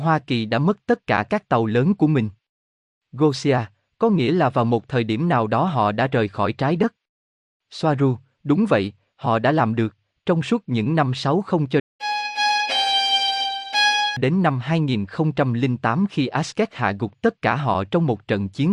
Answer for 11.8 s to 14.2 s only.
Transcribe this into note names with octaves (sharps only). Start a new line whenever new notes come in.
G#5
G#5
G5
G#5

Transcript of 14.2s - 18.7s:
đến năm 2008 khi Asket hạ gục tất cả họ trong một trận chiến